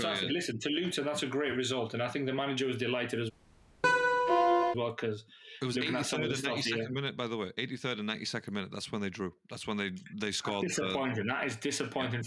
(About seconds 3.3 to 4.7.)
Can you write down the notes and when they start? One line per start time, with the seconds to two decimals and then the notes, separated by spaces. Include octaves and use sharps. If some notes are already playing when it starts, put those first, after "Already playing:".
3.84 B4
4.28 F4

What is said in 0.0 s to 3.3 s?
Go, yeah. Listen, to Luton, that's a great result, and I think the manager was delighted as